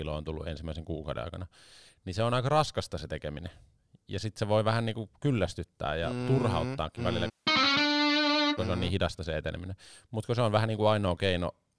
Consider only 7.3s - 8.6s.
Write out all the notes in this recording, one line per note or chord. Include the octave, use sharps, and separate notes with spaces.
D#4
C4
C#4
D4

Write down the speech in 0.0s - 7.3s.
kiloa on tullut ensimmäisen kuukauden aikana, niin se on aika raskasta se tekeminen. Ja sitten se voi vähän niinku kyllästyttää ja mm, turhauttaakin välillä, mm.